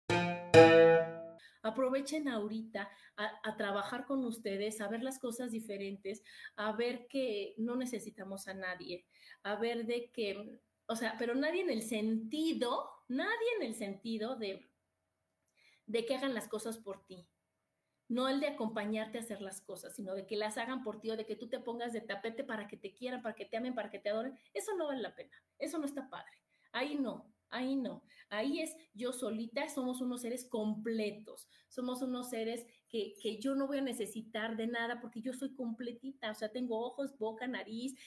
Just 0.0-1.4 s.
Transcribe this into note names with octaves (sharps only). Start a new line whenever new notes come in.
F3
E3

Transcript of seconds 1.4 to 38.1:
Aprovechen ahorita a, trabajar con ustedes, a ver las cosas diferentes, a ver que no necesitamos a nadie, a ver de que, o sea, pero nadie en el sentido, nadie en el sentido de, de que hagan las cosas por ti no el de acompañarte a hacer las cosas, sino de que las hagan por ti o de que tú te pongas de tapete para que te quieran, para que te amen, para que te adoren, eso no vale la pena, eso no está padre. Ahí no, ahí no. Ahí es yo solita, somos unos seres completos, somos unos seres que, que yo no voy a necesitar de nada porque yo soy completita, o sea, tengo ojos, boca, nariz,